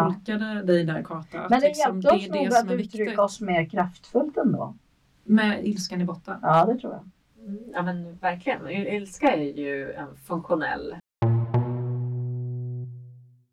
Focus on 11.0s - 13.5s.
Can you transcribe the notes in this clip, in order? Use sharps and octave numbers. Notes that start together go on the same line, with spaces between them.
A#2
B2